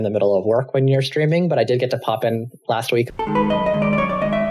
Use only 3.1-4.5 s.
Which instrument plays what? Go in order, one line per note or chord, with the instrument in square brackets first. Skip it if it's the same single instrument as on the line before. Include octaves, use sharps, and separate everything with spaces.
[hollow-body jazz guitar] A4
D#3 G#3
B4
F#2 D#5
D#5
D#3 G#3
D5
D5
F#2 C#5
D5
D#3 G#3 D#5
E5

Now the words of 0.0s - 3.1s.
the middle of work when you're streaming, but I did get to pop in last week